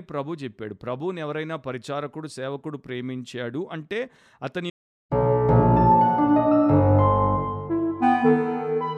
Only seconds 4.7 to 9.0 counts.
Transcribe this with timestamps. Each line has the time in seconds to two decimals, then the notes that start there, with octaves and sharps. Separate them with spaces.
5.11 B1
5.49 A#1
5.76 A5
6.01 F#5
6.18 D4
6.36 D#5
6.51 E6
6.69 G1
6.98 C6
7.69 E4
8.02 B3 G5
8.24 D#3 A4
8.51 A4
8.81 B5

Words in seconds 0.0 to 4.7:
ప్రభు చెప్పాడు. ప్రభుని ఎవరైనా పరిచారకుడు సేవకుడు ప్రేమించాడు అంటే అతని